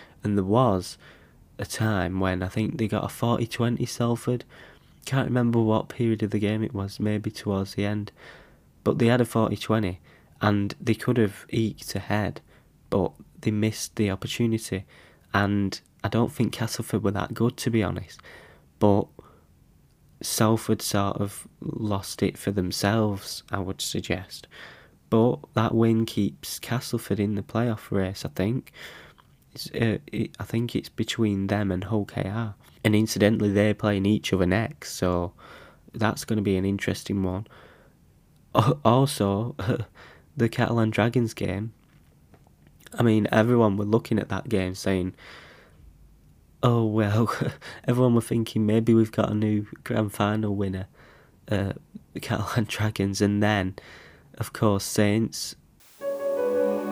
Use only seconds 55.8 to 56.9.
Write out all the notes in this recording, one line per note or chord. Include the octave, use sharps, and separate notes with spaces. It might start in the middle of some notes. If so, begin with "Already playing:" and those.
G#3 D4 F#4 C#5
C#5
B4
C#5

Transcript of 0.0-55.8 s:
and there was a time when I think they got a 40-20 Salford. Can't remember what period of the game it was, maybe towards the end, but they had a 40-20 and they could have eked ahead, but they missed the opportunity. And I don't think Castleford were that good, to be honest. But Salford sort of lost it for themselves, I would suggest. But that win keeps Castleford in the playoff race, I think. Uh, it, I think it's between them and Hull KR. And incidentally, they're playing each other next, so that's going to be an interesting one. Al- Also, the Catalan Dragons game, I mean, everyone were looking at that game saying, oh, well, everyone were thinking maybe we've got a new grand final winner, uh, the Catalan Dragons, and then, of course, Saints